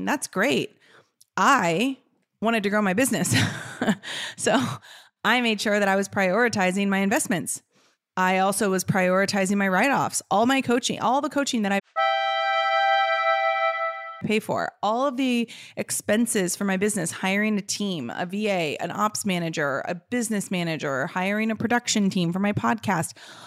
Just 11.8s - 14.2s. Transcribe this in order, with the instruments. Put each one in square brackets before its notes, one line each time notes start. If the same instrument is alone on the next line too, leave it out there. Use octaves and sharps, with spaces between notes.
[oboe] E5 [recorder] G5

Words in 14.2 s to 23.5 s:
pay for, all of the expenses for my business, hiring a team, a VA, an ops manager, a business manager, hiring a production team for my podcast,